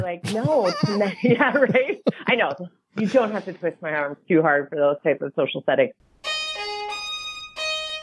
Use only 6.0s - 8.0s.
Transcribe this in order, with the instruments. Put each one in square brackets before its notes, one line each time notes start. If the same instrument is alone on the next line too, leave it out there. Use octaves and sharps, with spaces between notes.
[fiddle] D#5
G#4
D#6
D#5